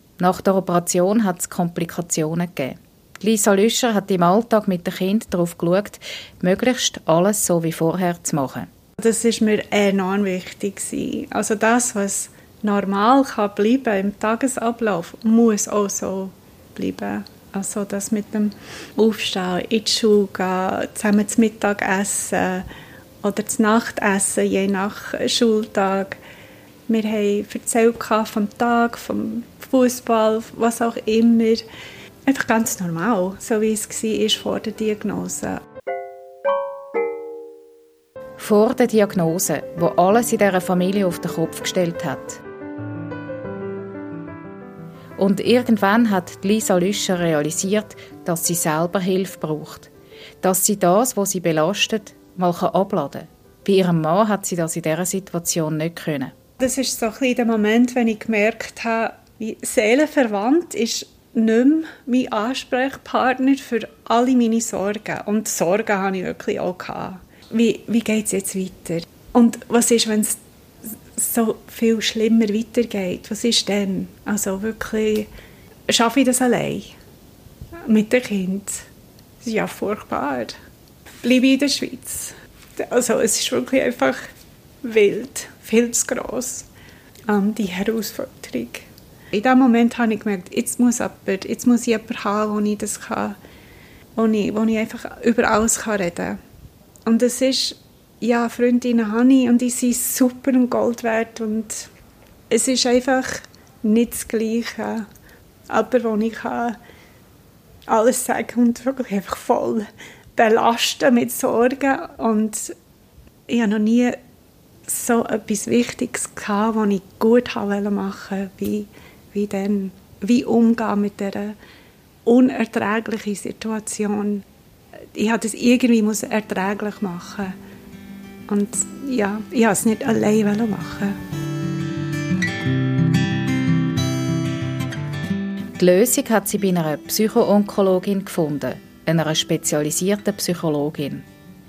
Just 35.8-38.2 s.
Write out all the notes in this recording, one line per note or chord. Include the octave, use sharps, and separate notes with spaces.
G4 C5 F5 G5
C#5 G#5 A#5 B5 C#6
D#4 G4 A#4 F#5 G#5